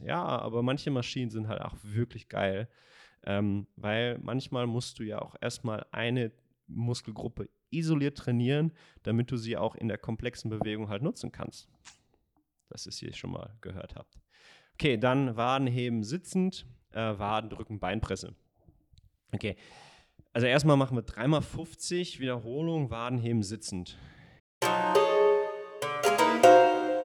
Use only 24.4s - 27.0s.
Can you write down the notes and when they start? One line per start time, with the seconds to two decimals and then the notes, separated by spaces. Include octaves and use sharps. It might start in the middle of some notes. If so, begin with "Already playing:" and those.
24.62 F3 F#3 D#4
24.95 G#4 A4 C#5 D#5
25.82 D3
26.03 G#3 A#3 G#4 F5
26.18 A#3 D#4 E4 B4
26.43 D#4 F#4 C5 F5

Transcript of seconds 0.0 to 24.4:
Ja, aber manche Maschinen sind halt auch wirklich geil. Ähm, weil manchmal musst du ja auch erstmal eine Muskelgruppe isoliert trainieren, damit du sie auch in der komplexen Bewegung halt nutzen kannst. Das ist hier schon mal gehört habt. Okay, dann Wadenheben sitzend, äh, Wadendrücken, Beinpresse. Okay. Also erstmal machen wir dreimal 50 Wiederholungen, Wadenheben sitzend.